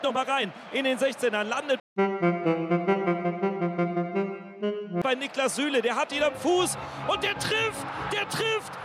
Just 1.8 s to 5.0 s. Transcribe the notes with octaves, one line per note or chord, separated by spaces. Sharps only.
G3
F3
E3
F3
G3
F3
F3
G3
F3
F3
F3
G3
G#3
F3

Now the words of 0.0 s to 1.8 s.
noch mal rein in den 16er, landet